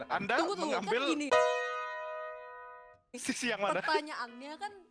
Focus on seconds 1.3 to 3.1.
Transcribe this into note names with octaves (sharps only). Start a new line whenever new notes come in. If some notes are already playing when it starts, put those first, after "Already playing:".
B4 D#5 F5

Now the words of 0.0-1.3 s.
Anda Tunggu, tunggu, kan mengambil gini.